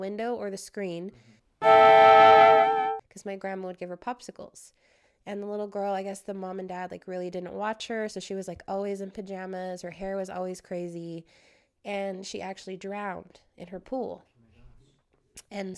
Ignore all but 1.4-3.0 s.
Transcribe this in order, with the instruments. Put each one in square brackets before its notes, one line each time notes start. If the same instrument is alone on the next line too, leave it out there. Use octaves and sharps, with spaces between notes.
[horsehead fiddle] A4 G5 [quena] E5